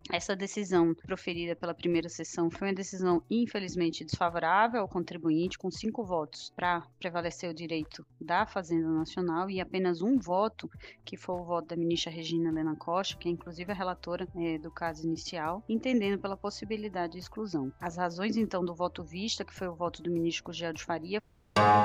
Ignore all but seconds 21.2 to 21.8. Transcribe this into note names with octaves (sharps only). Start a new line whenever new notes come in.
G#2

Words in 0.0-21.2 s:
Essa decisão proferida pela primeira sessão foi uma decisão infelizmente desfavorável ao contribuinte, com cinco votos para prevalecer o direito da Fazenda Nacional e apenas um voto, que foi o voto da ministra Regina Helena Costa, Rocha, que é inclusive a relatora é, do caso inicial, entendendo pela possibilidade de exclusão. As razões, então, do voto vista, que foi o voto do ministro Gugel de Faria,